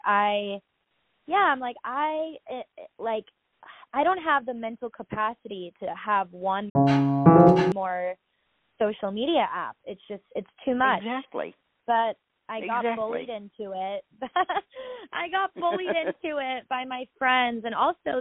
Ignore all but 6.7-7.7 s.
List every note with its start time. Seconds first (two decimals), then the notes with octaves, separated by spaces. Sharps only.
6.75 C#3
7.26 E3
7.35 F3
7.45 F#3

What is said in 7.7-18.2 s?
more social media app. It's just it's too much. Exactly. But I got Exactly. bullied into it. I got bullied into it by my friends and also